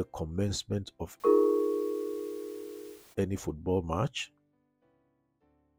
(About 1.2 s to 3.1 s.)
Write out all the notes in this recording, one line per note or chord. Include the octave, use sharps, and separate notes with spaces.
D#4 F4 G#4 A#4 C#6